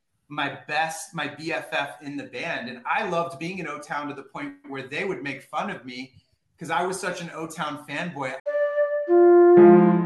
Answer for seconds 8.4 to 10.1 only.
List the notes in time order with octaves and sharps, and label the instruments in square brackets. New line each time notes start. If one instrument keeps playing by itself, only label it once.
[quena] D5
F4
[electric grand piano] F3 G#3 E4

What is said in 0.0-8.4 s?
my best, my BFF in the band. And I loved being in O Town to the point where they would make fun of me because I was such an O Town fanboy.